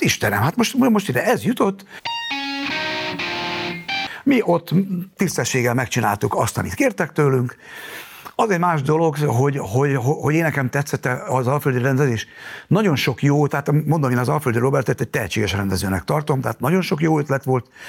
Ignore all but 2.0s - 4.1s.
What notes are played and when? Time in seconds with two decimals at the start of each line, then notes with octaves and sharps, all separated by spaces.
2.07 A#5
2.31 C#4
2.71 F#3 D#4
3.20 D#2 F3
3.89 F#2 G5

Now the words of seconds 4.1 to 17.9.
mi ott tisztességgel megcsináltuk azt, amit kértek tőlünk, az egy más dolog, hogy, hogy, hogy én nekem tetszett az alföldi rendezés. Nagyon sok jó, tehát mondom, én az Alföldi Robertet egy tehetséges rendezőnek tartom, tehát nagyon sok jó ötlet volt